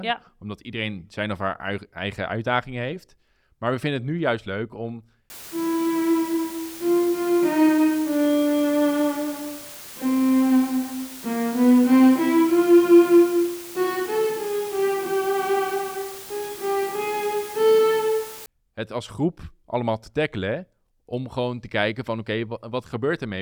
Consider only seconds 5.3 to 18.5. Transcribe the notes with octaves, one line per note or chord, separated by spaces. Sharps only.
E4
F4
F4
D#4
D4
C4
A#3
B3
C4
E4
F4
F#4
A4
G#4
G4
G4
G#4
G4
G#4
A4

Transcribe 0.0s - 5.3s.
ja, Omdat iedereen zijn of haar eigen uitdagingen heeft. Maar we vinden het nu juist leuk om